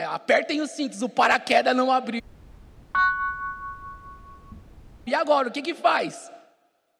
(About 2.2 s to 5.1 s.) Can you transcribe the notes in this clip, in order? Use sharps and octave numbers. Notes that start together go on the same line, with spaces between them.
C#6 F#6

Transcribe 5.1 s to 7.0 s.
E agora, o que que faz?